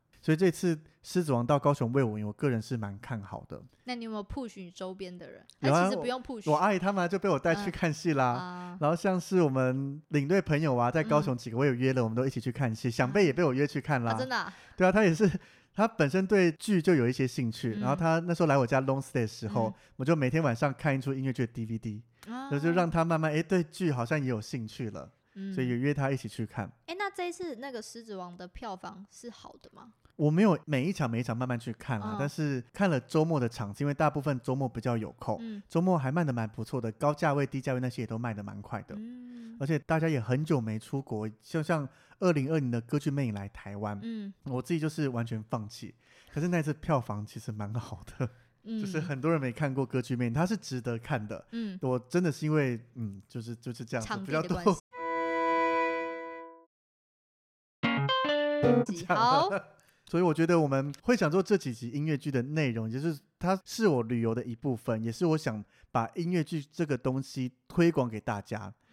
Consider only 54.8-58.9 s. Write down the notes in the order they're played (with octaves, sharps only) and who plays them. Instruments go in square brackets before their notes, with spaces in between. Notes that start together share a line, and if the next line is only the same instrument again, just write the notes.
[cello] E4 B4
[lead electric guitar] A#3 C#4
C#3
C5
D4 D5
[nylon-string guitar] C#3 A#3 B3